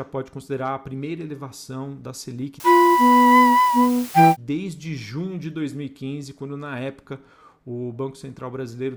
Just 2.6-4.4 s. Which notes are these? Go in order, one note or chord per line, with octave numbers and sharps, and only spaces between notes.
F4 B5
B3
B3
E3 G5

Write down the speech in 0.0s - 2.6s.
pode considerar a primeira elevação da Selic